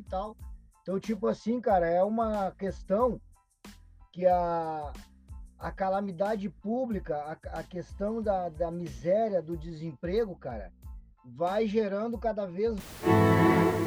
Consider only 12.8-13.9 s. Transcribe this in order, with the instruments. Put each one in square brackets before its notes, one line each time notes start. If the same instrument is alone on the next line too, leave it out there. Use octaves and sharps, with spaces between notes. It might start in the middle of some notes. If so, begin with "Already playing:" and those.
[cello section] F2 G#2 E3 E4 F#4 A4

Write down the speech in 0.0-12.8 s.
e tal. Então, tipo assim, cara, é uma questão que a, a calamidade pública, a, a questão da, da miséria, do desemprego, cara, vai gerando cada vez